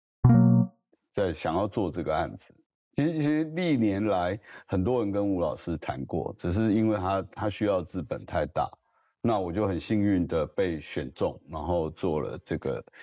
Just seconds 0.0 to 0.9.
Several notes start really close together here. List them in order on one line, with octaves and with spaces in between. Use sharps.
B2 A#3 F#3